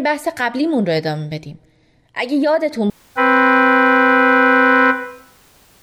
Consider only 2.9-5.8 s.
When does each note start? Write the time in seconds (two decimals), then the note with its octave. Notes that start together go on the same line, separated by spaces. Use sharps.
3.17 C4 B4